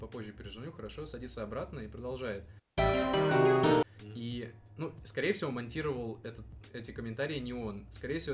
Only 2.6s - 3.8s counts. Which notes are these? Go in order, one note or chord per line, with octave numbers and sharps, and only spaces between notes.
A1 G3 E5 G5
C4
D#3 G3 B5
C3 F#4
G#4
B2 A#3 D4 D#4 A4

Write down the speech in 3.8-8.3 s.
Mm-hmm. И, ну, скорее всего, монтировал этот, эти комментарии не он. Скорее всего,